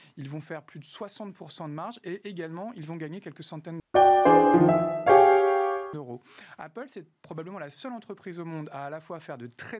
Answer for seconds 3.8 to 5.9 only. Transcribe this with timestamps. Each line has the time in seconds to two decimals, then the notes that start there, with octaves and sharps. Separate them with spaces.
3.94 F#4 D5 G5
4.25 E3 D4 G#4 C5
4.54 D#3 F3
4.69 E5
5.06 G4 G#4 C#5 F5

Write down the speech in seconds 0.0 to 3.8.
ils vont faire plus de 60% de marge et également ils vont gagner quelques centaines